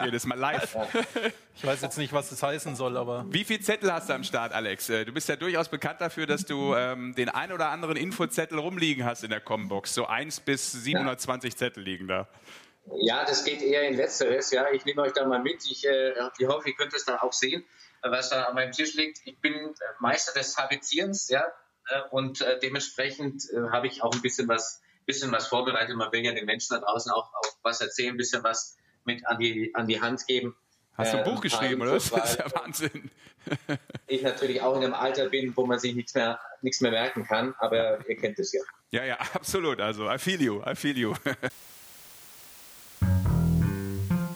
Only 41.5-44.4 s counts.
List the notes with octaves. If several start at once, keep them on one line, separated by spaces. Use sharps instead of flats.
F#2
E1
G2
F3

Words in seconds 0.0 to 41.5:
Jedes Mal live. Ich weiß jetzt nicht, was das heißen soll, aber. Wie viel Zettel hast du am Start, Alex? Äh, du bist ja durchaus bekannt dafür, dass du ähm, den ein oder anderen Infozettel rumliegen hast in der Combox. So eins bis 720 Zettel liegen da. Ja, das geht eher in Letzteres. Ja, ich nehme euch da mal mit. Ich, äh, ich hoffe, ihr könnt es dann auch sehen was da an meinem Tisch liegt. Ich bin äh, Meister des Tapezierens, ja, äh, und äh, dementsprechend habe ich auch ein bisschen was, bisschen was vorbereitet. Man will ja den Menschen da draußen auch, auch was erzählen, ein bisschen was mit an die, an die Hand geben. Hast du ein Buch geschrieben, oder? Das ist ja Wahnsinn. ich natürlich auch in einem Alter bin, wo man sich nichts mehr, nichts mehr merken kann, aber ihr kennt es ja. Ja, ja, absolut. Also, I feel you, I feel you.